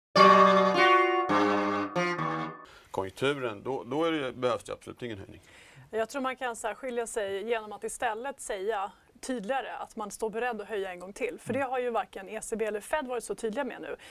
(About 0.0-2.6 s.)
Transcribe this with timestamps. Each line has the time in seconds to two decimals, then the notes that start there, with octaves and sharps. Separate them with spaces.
0.16 B2 F#3 D5
0.74 F4 F#4
1.29 G2
1.96 F3
2.18 D#2